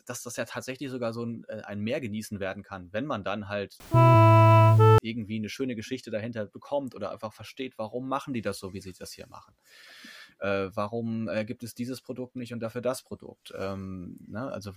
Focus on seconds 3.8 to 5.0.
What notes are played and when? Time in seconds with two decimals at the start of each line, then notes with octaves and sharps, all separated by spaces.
3.94 B2 E4
4.15 A2
4.79 A4